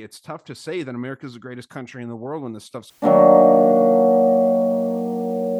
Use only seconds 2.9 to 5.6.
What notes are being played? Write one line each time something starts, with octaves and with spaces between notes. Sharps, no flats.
D#3 F#3 A#3 D4